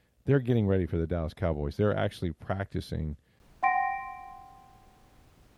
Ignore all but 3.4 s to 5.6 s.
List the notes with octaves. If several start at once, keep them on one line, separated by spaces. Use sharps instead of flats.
F#5 G5 C6 A#6 D7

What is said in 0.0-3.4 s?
They're getting ready for the Dallas Cowboys. They're actually practicing